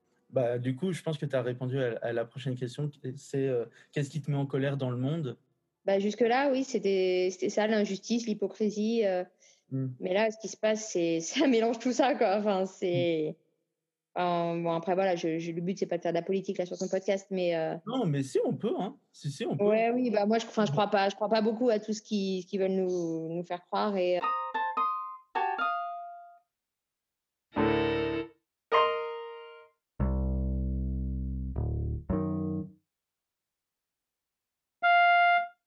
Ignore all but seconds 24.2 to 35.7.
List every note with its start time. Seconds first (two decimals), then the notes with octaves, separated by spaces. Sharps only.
24.21 C5 A#5 D#6
24.54 C5 A5
24.77 C6 D#6
25.35 F#4 G4 G#5 A5
25.58 F5 D#6
27.56 D2 A2 D3 E4 A4 A#4
28.72 A#4 D#5 A#5 C6
30.00 C2
31.56 D1
32.10 F#2 D#3
34.83 F5